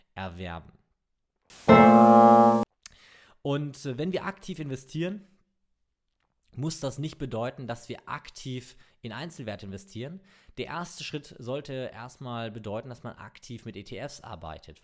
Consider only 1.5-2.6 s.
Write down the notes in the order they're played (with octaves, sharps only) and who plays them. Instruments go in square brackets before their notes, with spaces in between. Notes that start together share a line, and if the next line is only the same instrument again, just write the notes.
[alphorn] A#2 [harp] A3 C5 E5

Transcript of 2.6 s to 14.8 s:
Und äh, wenn wir aktiv investieren, muss das nicht bedeuten, dass wir aktiv in Einzelwerte investieren. Der erste Schritt sollte erstmal bedeuten, dass man aktiv mit ETFs arbeitet.